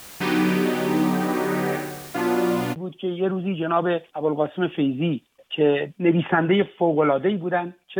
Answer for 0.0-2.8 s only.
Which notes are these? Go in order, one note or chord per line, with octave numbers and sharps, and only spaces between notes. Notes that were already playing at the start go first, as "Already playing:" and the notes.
D3 F#3 B3 D#4 G4
B2 F#3 B3 D4 F4